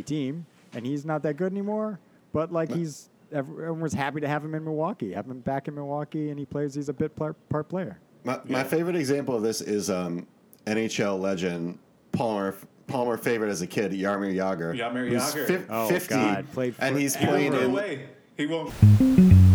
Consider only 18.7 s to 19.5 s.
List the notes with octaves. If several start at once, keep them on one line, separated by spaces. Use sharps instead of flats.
G#2
C4
F#3
F#2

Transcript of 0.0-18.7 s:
team, and he's not that good anymore. But like he's everyone was happy to have him in Milwaukee, have him back in Milwaukee, and he plays. He's a bit part, part player. My, my Yeah. favorite example of this is um, NHL legend Palmer. Palmer favorite as a kid, Jaromír Jágr. Yarmir who's Jágr. fif- Oh, 50, God, played and he's forever. playing in. away. He won't.